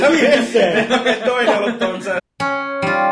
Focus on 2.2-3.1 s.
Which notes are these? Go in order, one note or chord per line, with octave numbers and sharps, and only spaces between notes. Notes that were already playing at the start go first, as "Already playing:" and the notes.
C#4
G3 F4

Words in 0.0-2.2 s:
se! Toinen ollut on se.